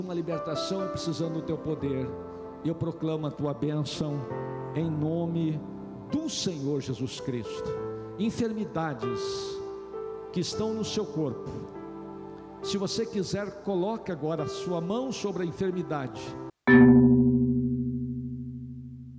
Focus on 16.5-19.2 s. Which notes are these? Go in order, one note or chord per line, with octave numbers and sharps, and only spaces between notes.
D#2 C3 A#3 B3 G4 A6